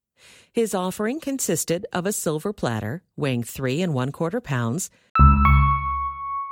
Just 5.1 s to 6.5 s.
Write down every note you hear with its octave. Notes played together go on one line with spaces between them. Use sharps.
C#2 E6
C#6